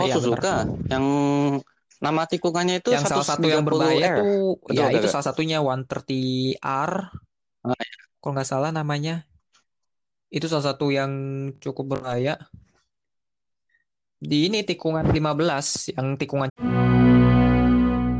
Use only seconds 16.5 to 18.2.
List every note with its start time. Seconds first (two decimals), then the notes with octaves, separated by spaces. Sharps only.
16.62 B1 B3